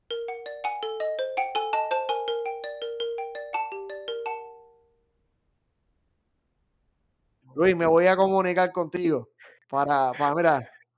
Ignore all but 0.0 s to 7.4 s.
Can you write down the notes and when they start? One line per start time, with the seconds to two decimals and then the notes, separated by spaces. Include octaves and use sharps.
0.11 A#4
0.28 F#5
0.46 D5
0.64 F#5 G#5
0.83 A4
1.00 D#5
1.19 C5
1.37 F#5 G5
1.55 A4 G#5
1.73 D#5 A5
1.91 C5 A5
2.09 A#4 G#5
2.28 A#4
2.46 G5
2.64 D5
2.82 A#4
3.00 A#4
3.18 G5
3.35 D5
3.53 F#5 A5
3.72 G4
3.90 D5
4.08 A#4
4.26 F#5 A5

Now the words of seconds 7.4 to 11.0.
Luis, me voy a comunicar contigo para, para, mira,